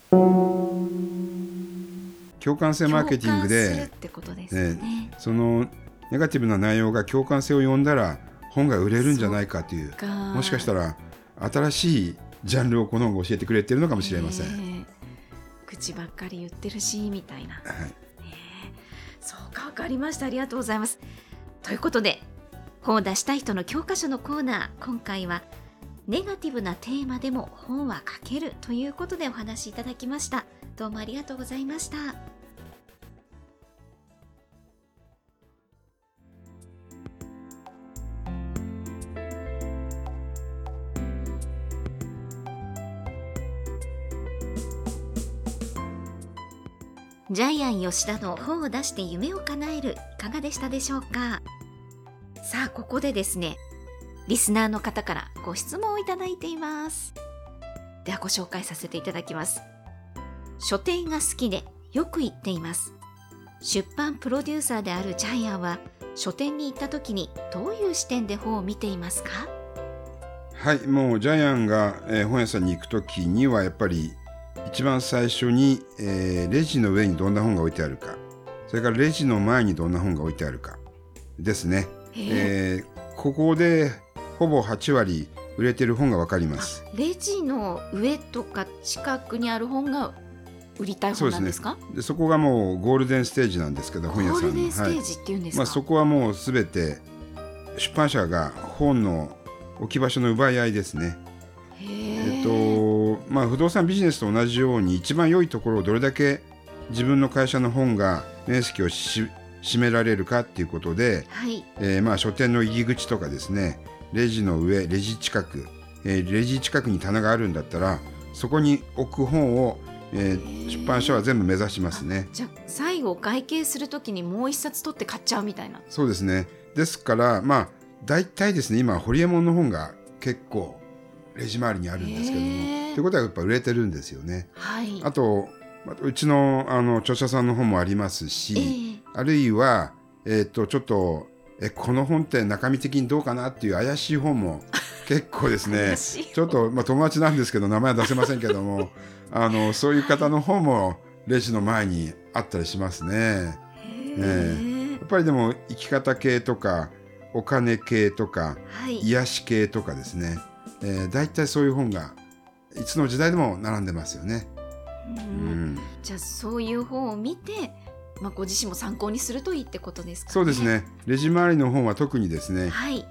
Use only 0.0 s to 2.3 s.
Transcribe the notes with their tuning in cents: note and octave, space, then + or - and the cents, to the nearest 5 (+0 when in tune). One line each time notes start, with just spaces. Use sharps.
F#3 +0 F4 -20